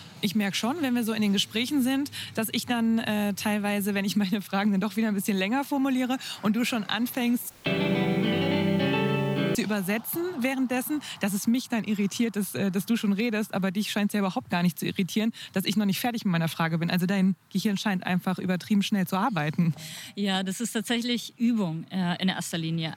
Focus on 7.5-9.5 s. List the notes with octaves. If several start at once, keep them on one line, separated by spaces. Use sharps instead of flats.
F#2 C#3 E3 G3 E4
D4
B3
G2 E3 G3 A3
B3
C#4
D4
C#2 C#3 G3 C#4
A4
C#3 E3 G3